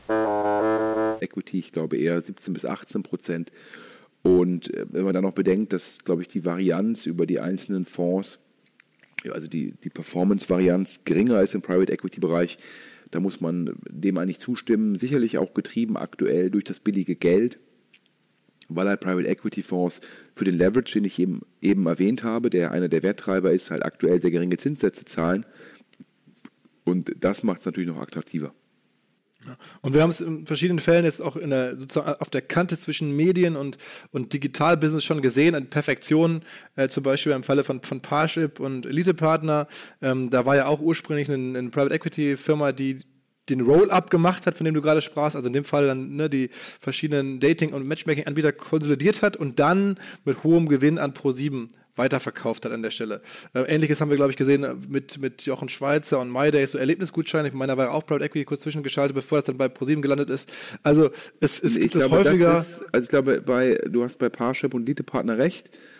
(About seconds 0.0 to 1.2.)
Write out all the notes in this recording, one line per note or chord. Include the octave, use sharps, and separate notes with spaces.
A2
G#2
G#2
A2
A2
A2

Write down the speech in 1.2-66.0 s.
Equity, ich glaube eher 17 bis 18 Prozent. Und äh, wenn man dann noch bedenkt, dass, glaube ich, die Varianz über die einzelnen Fonds, also die, die Performance-Varianz geringer ist im Private Equity-Bereich, da muss man dem eigentlich zustimmen. Sicherlich auch getrieben aktuell durch das billige Geld, weil halt Private Equity Fonds für den Leverage, den ich eben, eben erwähnt habe, der einer der Werttreiber ist, halt aktuell sehr geringe Zinssätze zahlen. Und das macht es natürlich noch attraktiver. Ja. Und wir haben es in verschiedenen Fällen jetzt auch in der, sozusagen auf der Kante zwischen Medien und, und Digitalbusiness schon gesehen, an Perfektion, äh, zum Beispiel im Falle von, von Parship und Elite-Partner. Ähm, da war ja auch ursprünglich eine, eine Private Equity-Firma, die den Roll-up gemacht hat, von dem du gerade sprachst, also in dem Fall dann ne, die verschiedenen Dating- und Matchmaking-Anbieter konsolidiert hat und dann mit hohem Gewinn an Pro7 weiterverkauft hat an der Stelle. Äh, Ähnliches haben wir, glaube ich, gesehen äh, mit, mit Jochen Schweizer und MyDay, so Erlebnisgutscheine. Meiner war auch Private Equity kurz zwischengeschaltet, bevor es dann bei ProSieben gelandet ist. Also es, es gibt es häufiger. Ist, also ich glaube, bei, du hast bei Parship und Elite-Partner recht.